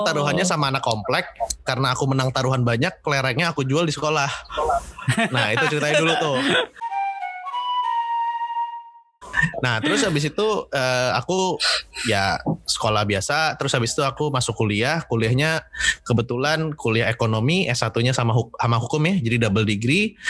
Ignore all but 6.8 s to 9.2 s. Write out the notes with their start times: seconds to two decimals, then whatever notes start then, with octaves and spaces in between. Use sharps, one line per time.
6.81 A#5
6.90 G5
7.21 F#5
7.45 C#6
7.52 B5
7.83 A#5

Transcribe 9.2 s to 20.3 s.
Nah, terus habis itu eh, aku ya sekolah biasa, terus habis itu aku masuk kuliah. Kuliahnya kebetulan kuliah ekonomi, S1-nya sama huk- sama hukum ya, jadi double degree.